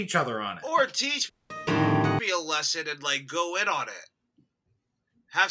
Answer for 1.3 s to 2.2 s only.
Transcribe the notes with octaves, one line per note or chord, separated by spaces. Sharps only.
D#5
F2 A2 D3 D#3 G3
D#5 F#5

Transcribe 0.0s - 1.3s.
each other on it. Or teach